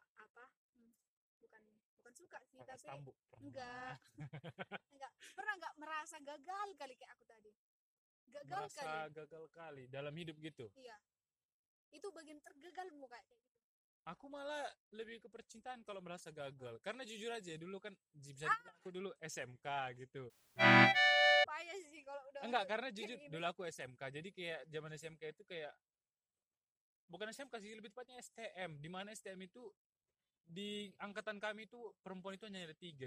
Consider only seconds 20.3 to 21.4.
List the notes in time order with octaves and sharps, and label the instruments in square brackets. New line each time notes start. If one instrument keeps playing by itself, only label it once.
[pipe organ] B2 G3 B3 E4 E5 G5
D5 F#5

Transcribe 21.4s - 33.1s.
Payah sih kalau udah enggak karena jujur gitu. dulu aku SMK jadi kayak zaman SMK itu kayak bukan SMK sih lebih tepatnya STM di mana STM itu di angkatan kami itu perempuan itu hanya ada tiga.